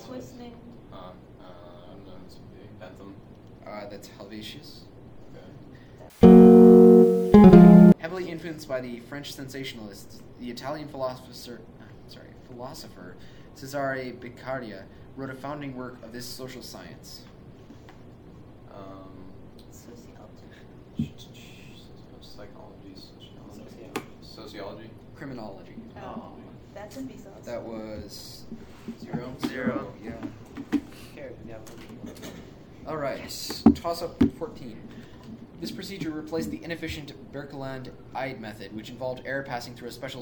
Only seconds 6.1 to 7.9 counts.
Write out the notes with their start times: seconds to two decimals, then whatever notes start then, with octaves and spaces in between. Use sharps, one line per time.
6.23 F#3 A#3
7.34 G#3
7.44 F#3
7.53 F3 G#3